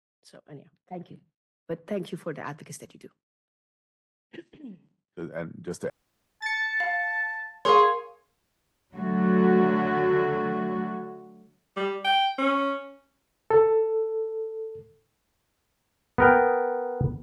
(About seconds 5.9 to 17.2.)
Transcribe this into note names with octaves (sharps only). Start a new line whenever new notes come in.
A5 A6 C#7
F5
G#4 A#4 C#5 F5 C6
D3 F#3 A3 F#4
G3
G5
C#4
A4
B3 A#4 G5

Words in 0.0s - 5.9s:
So anyhow, thank you. But thank you for the advocacy that you do. And just to